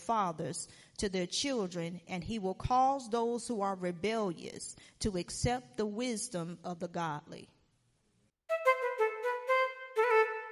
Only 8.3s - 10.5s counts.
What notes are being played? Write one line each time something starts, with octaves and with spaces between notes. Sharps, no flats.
E5
C5
B4
A4
B4
C5
A4
B4
A4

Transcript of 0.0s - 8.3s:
fathers to their children, and he will cause those who are rebellious to accept the wisdom of the godly.